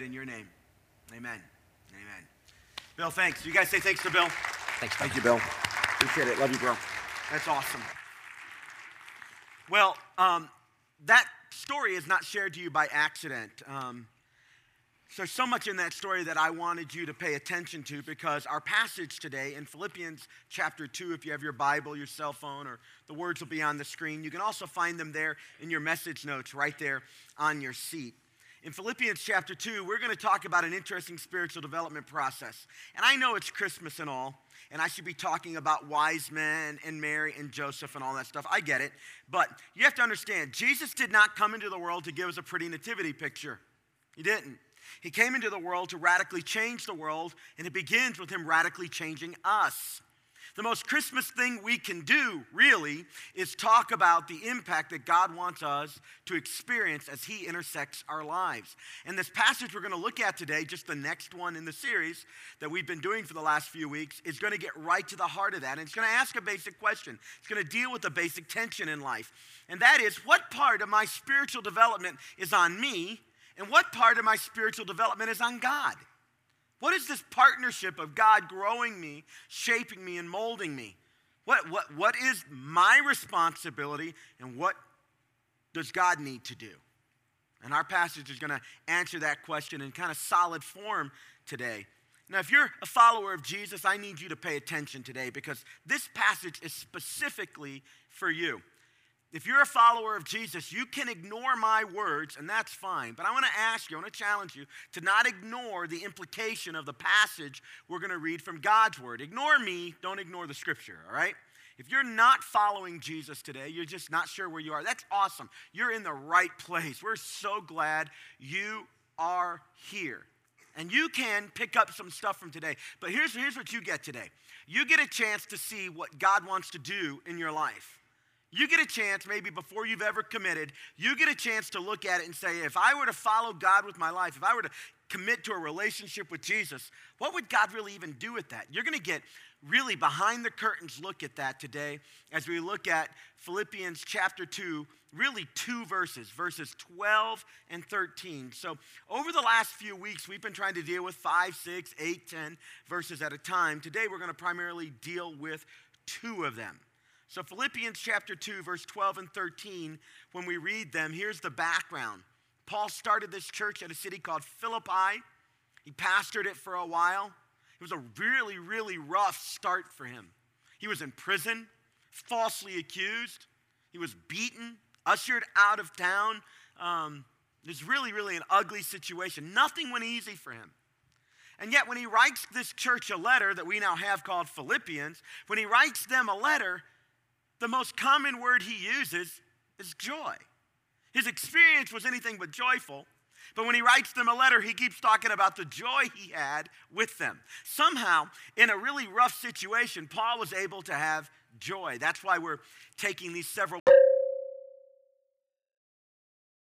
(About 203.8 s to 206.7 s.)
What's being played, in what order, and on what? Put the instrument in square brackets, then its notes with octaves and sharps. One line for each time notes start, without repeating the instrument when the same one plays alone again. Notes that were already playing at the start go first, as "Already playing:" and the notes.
[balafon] C5 C#5